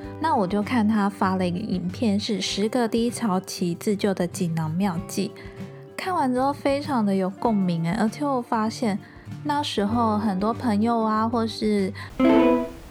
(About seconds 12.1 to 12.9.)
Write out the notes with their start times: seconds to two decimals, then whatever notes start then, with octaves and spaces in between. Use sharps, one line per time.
12.20 C4
12.25 E4
12.29 A4
12.34 B3
12.39 B4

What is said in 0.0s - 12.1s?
那我就看他发了一个影片，是十个低潮期自救的锦囊妙计。看完之后非常的有共鸣诶，而且我发现那时候很多朋友啊，或是